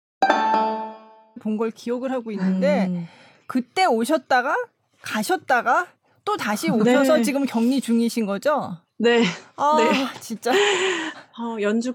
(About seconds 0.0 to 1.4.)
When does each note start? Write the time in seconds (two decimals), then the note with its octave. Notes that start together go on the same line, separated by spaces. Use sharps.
0.22 G5
0.30 A3 A5
0.54 A3